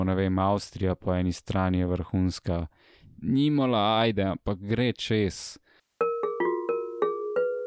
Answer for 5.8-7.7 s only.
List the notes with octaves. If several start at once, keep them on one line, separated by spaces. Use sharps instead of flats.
A#4
G#4
F4
F#4
A#4
G#4
B4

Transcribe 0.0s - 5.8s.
ne vem, Avstrija po eni strani je vrhunska, Nimola, ajde, ampak gre čez,